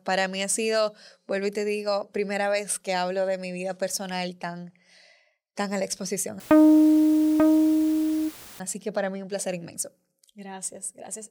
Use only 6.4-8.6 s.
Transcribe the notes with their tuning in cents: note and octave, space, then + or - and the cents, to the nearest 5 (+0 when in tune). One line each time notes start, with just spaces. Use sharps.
D#4 -15
D#4 +5